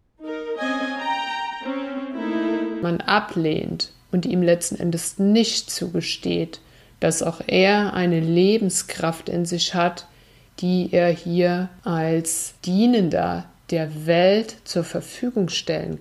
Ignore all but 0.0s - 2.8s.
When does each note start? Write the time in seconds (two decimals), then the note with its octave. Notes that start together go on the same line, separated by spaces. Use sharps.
0.22 D#4 A#4
0.57 C4 C#4 D#5 G#5
0.99 G5 A#5
1.62 C4 C#4
2.14 A3 A#3 D#4 E4